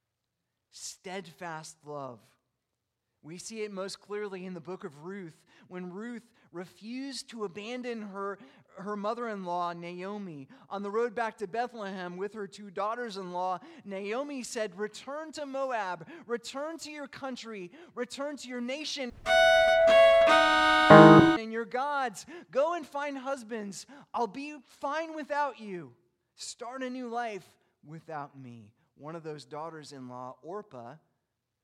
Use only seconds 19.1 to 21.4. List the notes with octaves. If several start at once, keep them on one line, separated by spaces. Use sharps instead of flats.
E5 F#5
C#5
D#4 F#5
D#3 G#3 E4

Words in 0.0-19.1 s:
steadfast love. We see it most clearly in the book of Ruth when Ruth refused to abandon her, her mother in law, Naomi. On the road back to Bethlehem with her two daughters in law, Naomi said, Return to Moab, return to your country, return to your nation